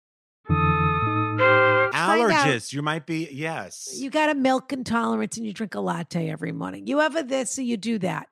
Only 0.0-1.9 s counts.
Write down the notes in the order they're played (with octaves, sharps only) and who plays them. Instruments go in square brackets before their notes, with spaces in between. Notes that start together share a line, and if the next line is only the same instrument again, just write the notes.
[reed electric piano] F2 D3 E3 [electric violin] A4 D#6
[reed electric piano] A2 D#4
[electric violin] G4 F6 [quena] C5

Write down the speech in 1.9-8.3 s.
Find out allergist. You might be yes. you got a milk intolerance and you drink a latte every morning. You have a this, so you do that.